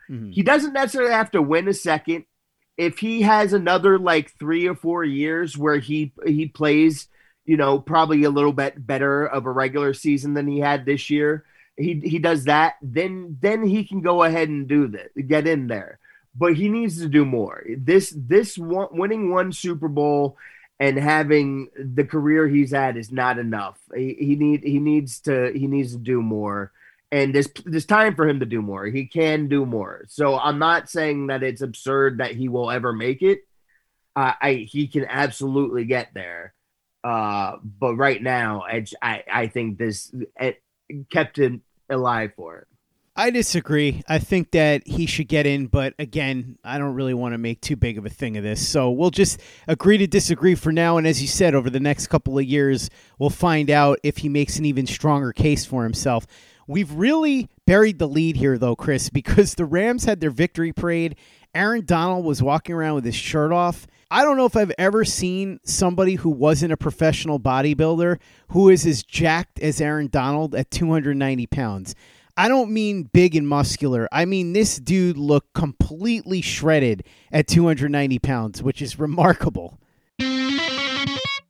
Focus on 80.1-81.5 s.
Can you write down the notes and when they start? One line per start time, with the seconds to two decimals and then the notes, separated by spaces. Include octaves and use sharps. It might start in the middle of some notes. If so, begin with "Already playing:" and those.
80.20 C4
80.49 C#4
80.58 E4
80.68 C4
80.78 C#4
80.87 C4
80.96 C#4
81.07 C#4
81.16 C5
81.25 C#5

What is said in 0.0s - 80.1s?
Mm-hmm. He doesn't necessarily have to win a second. If he has another like three or four years where he he plays, you know, probably a little bit better of a regular season than he had this year, he he does that, then then he can go ahead and do that, get in there. But he needs to do more. This this one, winning one Super Bowl and having the career he's had is not enough. He, he need he needs to he needs to do more. And there's there's time for him to do more. He can do more. So I'm not saying that it's absurd that he will ever make it. uh, I he can absolutely get there. Uh, but right now, I I, I think this it kept him alive for it. I disagree. I think that he should get in, but again, I don't really want to make too big of a thing of this. So we'll just agree to disagree for now. And as you said, over the next couple of years, we'll find out if he makes an even stronger case for himself. We've really buried the lead here, though, Chris, because the Rams had their victory parade. Aaron Donald was walking around with his shirt off. I don't know if I've ever seen somebody who wasn't a professional bodybuilder who is as jacked as Aaron Donald at 290 pounds. I don't mean big and muscular. I mean this dude looked completely shredded at 290 pounds, which is remarkable.